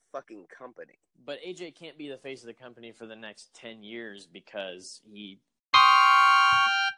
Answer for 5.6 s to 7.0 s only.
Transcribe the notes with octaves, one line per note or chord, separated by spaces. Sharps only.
G5 C6 C#6 D#6 F6 C7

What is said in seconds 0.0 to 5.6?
fucking company. but AJ can't be the face of the company for the next 10 years because he